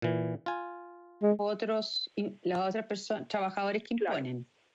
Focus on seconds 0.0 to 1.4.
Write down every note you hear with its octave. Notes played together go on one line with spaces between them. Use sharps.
A#2 E3
F4 G#5
G#3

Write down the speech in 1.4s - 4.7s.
otros, las otras personas, trabajadores que imponen.